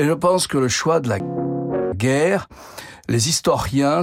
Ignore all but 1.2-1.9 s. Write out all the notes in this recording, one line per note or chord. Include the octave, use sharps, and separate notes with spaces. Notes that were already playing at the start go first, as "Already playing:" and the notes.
Already playing: C#3 F3 B3
C#3 F3 B3
A#3 C#4 F#4 C#5